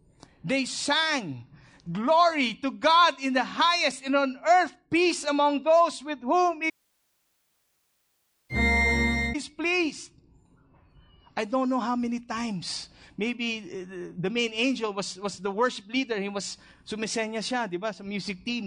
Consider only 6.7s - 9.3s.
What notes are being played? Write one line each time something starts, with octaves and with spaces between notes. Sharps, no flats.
C#2 A#3 A#6 C7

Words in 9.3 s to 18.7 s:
is pleased. I don't know how many times. Maybe uh, the main angel was, was the worship leader. He was, sumisenya siya, di ba, sa music team.